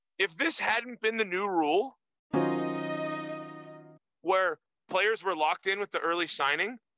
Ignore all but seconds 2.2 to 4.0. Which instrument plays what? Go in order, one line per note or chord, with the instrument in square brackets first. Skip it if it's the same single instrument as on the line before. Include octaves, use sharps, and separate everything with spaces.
[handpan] D#3 C5 [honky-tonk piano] F#3 F4 [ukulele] C#4 [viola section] D#4 D#5